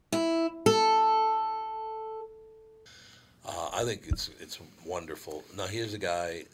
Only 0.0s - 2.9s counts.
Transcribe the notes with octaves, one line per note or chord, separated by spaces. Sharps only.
E4
A4